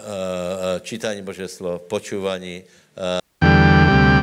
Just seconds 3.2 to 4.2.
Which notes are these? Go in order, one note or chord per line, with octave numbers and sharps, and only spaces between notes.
E2 D3 G3 G5
D2 C3 G3